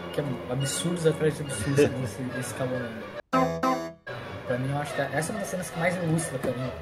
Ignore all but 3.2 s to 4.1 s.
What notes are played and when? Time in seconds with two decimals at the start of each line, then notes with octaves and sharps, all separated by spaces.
3.33 E2 E3 C4
3.63 E2 E3 C4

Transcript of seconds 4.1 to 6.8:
Pra mim, eu acho que essa é uma das cenas que mais ilustra pra mim.